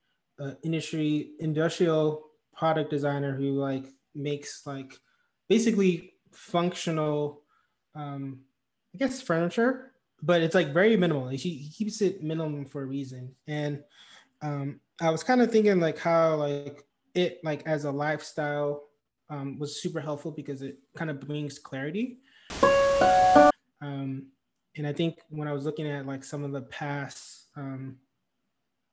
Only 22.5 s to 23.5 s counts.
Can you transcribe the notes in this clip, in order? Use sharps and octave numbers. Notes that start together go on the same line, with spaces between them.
C#5
F#5
D4